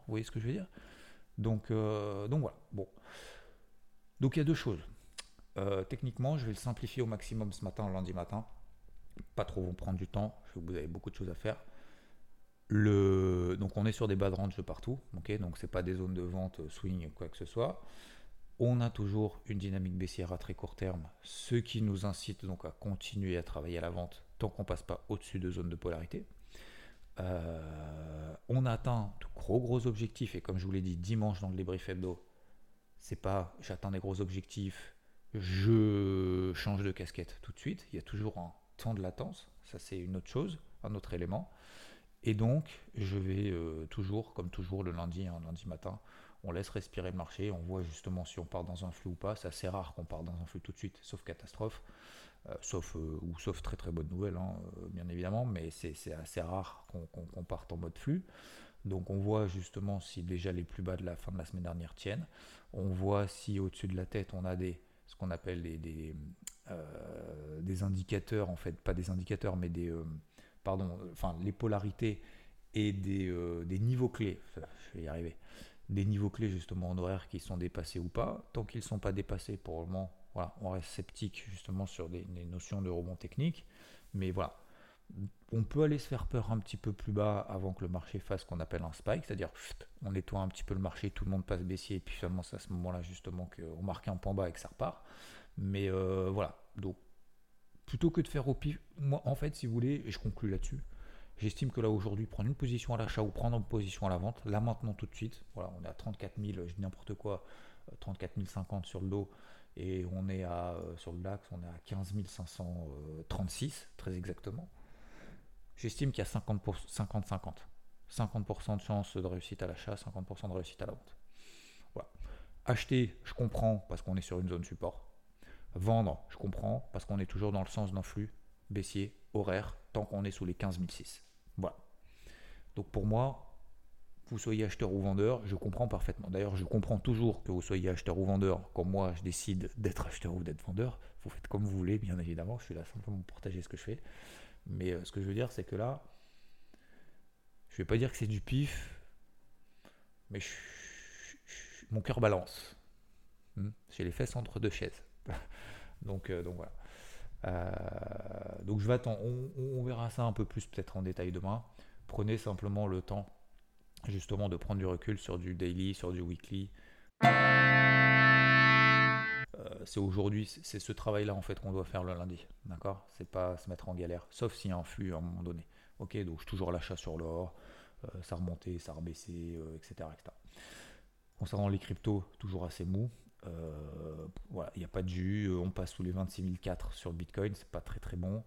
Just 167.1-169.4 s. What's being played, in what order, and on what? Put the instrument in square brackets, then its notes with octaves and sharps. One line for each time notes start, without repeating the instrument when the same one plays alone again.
[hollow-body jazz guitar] C2 F5 [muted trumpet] A3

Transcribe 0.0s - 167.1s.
Vous voyez ce que je veux dire donc, euh, donc voilà. Bon. Donc il y a deux choses. techniquement, je vais le simplifier au maximum ce matin, lundi matin pas trop vous prendre du temps, vous avez beaucoup de choses à faire. Donc on est sur des bas de range de partout, ok donc c'est pas des zones de vente, euh, swing, quoi que ce soit. On a toujours une dynamique baissière à très court terme, ce qui nous incite donc à continuer à travailler à la vente tant qu'on passe pas au-dessus de zones de polarité. Euh, on atteint de gros gros objectifs et comme je vous l'ai dit dimanche dans le débrief hebdo, c'est pas j'atteins des gros objectifs, je change de casquette tout de suite. Il y a toujours un temps de latence, ça c'est une autre chose, un autre élément. Et donc, je vais euh, toujours, comme toujours, le lundi, un lundi matin, on laisse respirer le marché, on voit justement si on part dans un flux ou pas. C'est assez rare qu'on parte dans un flux tout de suite, sauf catastrophe, euh, sauf euh, ou sauf très très bonne nouvelle, hein, bien évidemment, mais c'est assez rare qu'on parte en mode flux. Donc on voit justement si déjà les plus bas de la fin de la semaine dernière tiennent. On voit si au-dessus de la tête on a des ce qu'on appelle des, euh, des indicateurs, en fait, pas des indicateurs, mais des, euh, pardon, enfin, les polarités et des, euh, des niveaux clés, je vais y arriver, des niveaux clés justement en horaire qui sont dépassés ou pas. Tant qu'ils ne sont pas dépassés, pour le moment, voilà, on reste sceptique justement sur des, notions de rebond technique. Mais voilà, on peut aller se faire peur un petit peu plus bas avant que le marché fasse ce qu'on appelle un spike, c'est-à-dire on nettoie un petit peu le marché, tout le monde passe baissier, et puis finalement c'est à ce moment-là justement qu'on marque un point bas et que ça repart. Mais euh, voilà, donc plutôt que de faire au pif, moi en fait si vous voulez, et je conclue là-dessus, j'estime que là aujourd'hui prendre une position à l'achat ou prendre une position à la vente, là maintenant tout de suite, voilà, on est à 34 000, je dis n'importe quoi, 34 euh, 050 sur le dos, et on est à, euh, sur le DAX, on est à 15 536 très exactement. J'estime qu'il y a 50-50. 50%, de chance de réussite à l'achat, 50% de réussite à la vente. Voilà. Acheter, je comprends parce qu'on est sur une zone support. Vendre, je comprends, parce qu'on est toujours dans le sens d'un flux baissier, horaire, tant qu'on est sous les 15 006. Voilà. Donc pour moi, vous soyez acheteur ou vendeur, je comprends parfaitement. D'ailleurs, je comprends toujours que vous soyez acheteur ou vendeur. Quand moi, je décide d'être acheteur ou d'être vendeur, vous faites comme vous voulez, bien évidemment. Je suis là simplement pour partager ce que je fais. Mais euh, ce que je veux dire, c'est que là, je vais pas dire que c'est du pif, mais mon cœur balance. Hmm? J'ai les fesses entre deux chaises. donc, euh, donc voilà. Euh, donc je vais attendre. On, verra ça un peu plus peut-être en détail demain. Prenez simplement le temps justement de prendre du recul sur du daily, sur du weekly.